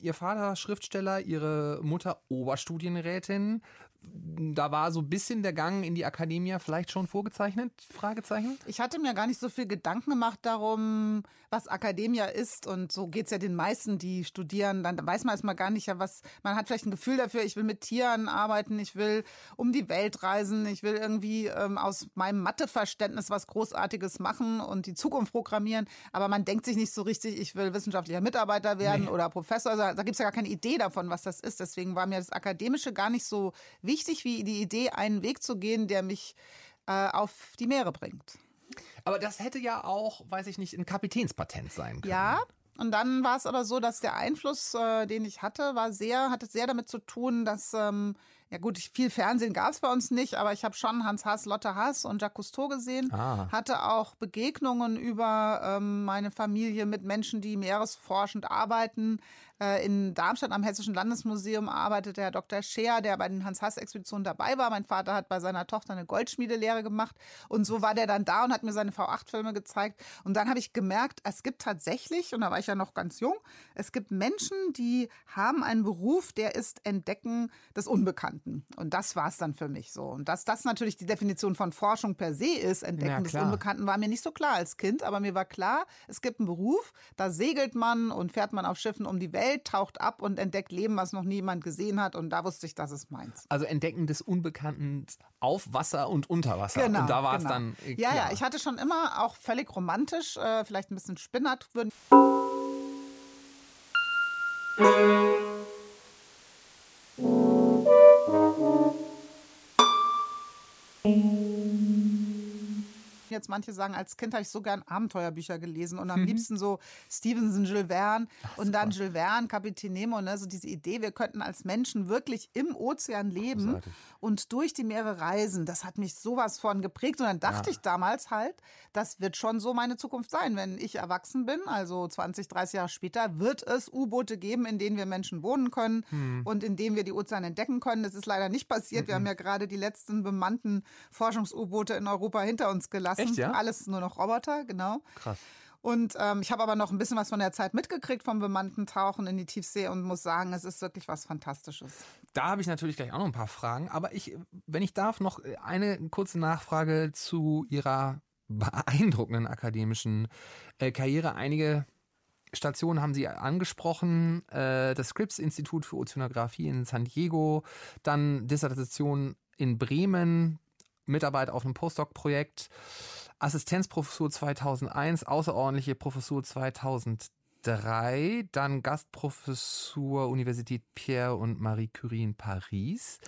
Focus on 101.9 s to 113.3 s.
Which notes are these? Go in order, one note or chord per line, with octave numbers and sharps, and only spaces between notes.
C#4 G4 A#4 C5 B5
F6
G#3 B4 C#6
C#3 F#3 A3 B3
B4 D5
G#2 D#4
C#3 D4 D#4
D6
G#3 A3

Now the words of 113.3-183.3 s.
jetzt manche sagen. Als Kind habe ich so gern Abenteuerbücher gelesen und am mhm. liebsten so Stevenson, Jules Verne Ach, und dann Jules Verne, Kapitän Kapitän Nemo, ne? so diese Idee, wir könnten als Menschen wirklich im Ozean leben Großartig. und durch die Meere reisen. Das hat mich sowas von geprägt. Und dann dachte ja. ich damals halt, das wird schon so meine Zukunft sein. Wenn ich erwachsen bin, also 20, 30 Jahre später, wird es U-Boote geben, in denen wir Menschen wohnen können hm. und in denen wir die Ozeane entdecken können. Das ist leider nicht passiert. Wir haben ja gerade die letzten bemannten Forschungs-U-Boote in Europa hinter uns gelassen. Echt, ja? Alles nur noch Roboter, genau. Krass. Und ähm, ich habe aber noch ein bisschen was von der Zeit mitgekriegt vom bemannten Tauchen in die Tiefsee und muss sagen, es ist wirklich was Fantastisches. Da habe ich natürlich gleich auch noch ein paar Fragen, aber ich, wenn ich darf, noch eine kurze Nachfrage zu Ihrer beeindruckenden akademischen äh, Karriere. Einige Stationen haben Sie angesprochen, äh, das Scripps Institut für Ozeanographie in San Diego, dann Dissertation in Bremen, Mitarbeit auf einem Postdoc-Projekt. Assistenzprofessur 2001, außerordentliche Professur 2003, dann Gastprofessur Universität Pierre und Marie Curie in Paris.